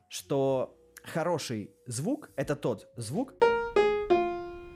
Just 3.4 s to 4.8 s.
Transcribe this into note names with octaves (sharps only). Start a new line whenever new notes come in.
A#4
G#4
F4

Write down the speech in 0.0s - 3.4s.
что хороший звук— это тот звук,